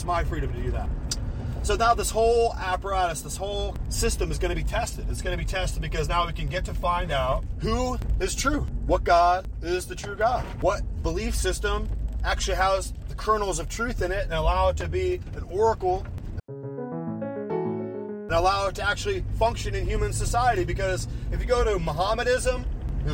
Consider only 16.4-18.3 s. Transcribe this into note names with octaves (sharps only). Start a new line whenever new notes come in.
C#3
C#3
B3
E3
A2
C#4
G#3
E3 F#4 A4
A2
C#4
G#3
G#3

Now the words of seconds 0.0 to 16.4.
my freedom to do that. So now this whole apparatus, this whole system is going to be tested. It's going to be tested because now we can get to find out who is true. What God is the true God? What belief system actually has the kernels of truth in it and allow it to be an oracle and